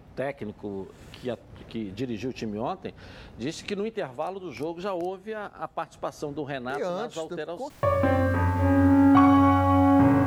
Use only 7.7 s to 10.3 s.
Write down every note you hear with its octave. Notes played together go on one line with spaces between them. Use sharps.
F#2 C#5 D5
C4
F2
C#4
F#2 F#5 C#6
G1 A#2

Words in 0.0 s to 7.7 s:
técnico que, a, que dirigiu o time ontem, disse que no intervalo do jogo já houve a, a participação do Renato antes, nas alterações.